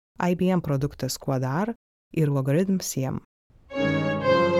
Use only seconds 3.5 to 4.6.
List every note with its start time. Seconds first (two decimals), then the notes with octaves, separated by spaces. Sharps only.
3.73 G2 D#3 G#3 C#4 C#5
4.22 F#2 C#3 F3 C5